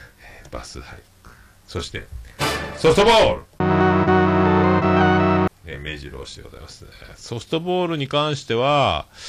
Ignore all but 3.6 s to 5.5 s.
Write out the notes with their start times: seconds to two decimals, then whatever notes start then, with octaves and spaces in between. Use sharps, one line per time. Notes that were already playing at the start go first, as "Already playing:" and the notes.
Already playing: F#2 D#3 F#3
3.70 E4
3.80 F#4
3.92 E4
4.07 F#2 D#3 F#3 F#4
4.26 E4
4.45 A4
4.64 C5
4.82 F#2 D#3 F#3 E5
4.97 G5
5.01 F#5
5.20 E5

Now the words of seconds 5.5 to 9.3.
ね、目白押しでございますね。ソフトボールに関しては、